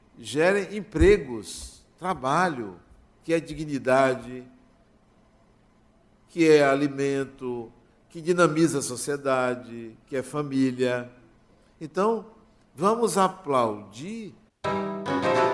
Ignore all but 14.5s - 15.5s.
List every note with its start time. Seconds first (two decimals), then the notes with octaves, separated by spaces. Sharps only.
14.64 E3 G3 D#4 E4
15.06 B3 C#4 F#4
15.22 F3 D#4 G4 C5 E5
15.34 D4 E4 F#4 G4 A4 B4